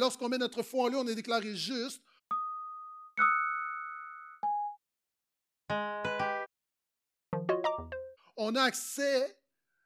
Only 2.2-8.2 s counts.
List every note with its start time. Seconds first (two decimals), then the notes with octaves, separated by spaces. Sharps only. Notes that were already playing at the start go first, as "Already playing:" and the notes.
2.31 D#6
3.17 D#6 E6 F#6 C#7
4.43 G#5
5.70 G#3
6.04 B4
6.19 G4
7.33 D#3 F3
7.49 F4 F#4 C#5 D#5
7.64 D#5 A#5 D6
7.78 E2
7.92 C5